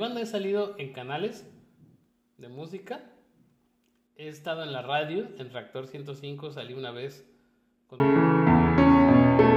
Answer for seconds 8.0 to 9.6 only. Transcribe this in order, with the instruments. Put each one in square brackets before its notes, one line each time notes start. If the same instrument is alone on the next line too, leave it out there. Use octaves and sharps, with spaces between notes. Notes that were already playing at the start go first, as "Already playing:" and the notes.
Already playing: [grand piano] C#3 A3
E3
E2
C#4
B2
A3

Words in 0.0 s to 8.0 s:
banda he salido en canales de música He estado en la radio, en Reactor 105 salí una vez con